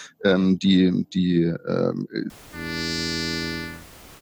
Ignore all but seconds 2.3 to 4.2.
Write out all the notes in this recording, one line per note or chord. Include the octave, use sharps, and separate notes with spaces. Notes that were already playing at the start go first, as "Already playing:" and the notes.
E2 D4